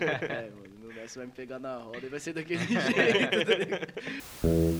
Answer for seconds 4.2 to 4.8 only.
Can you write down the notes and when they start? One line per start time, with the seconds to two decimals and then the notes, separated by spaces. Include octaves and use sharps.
4.44 E2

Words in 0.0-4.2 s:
É, mano, no Messi vai me pegar na roda e vai ser daquele jeito, tá?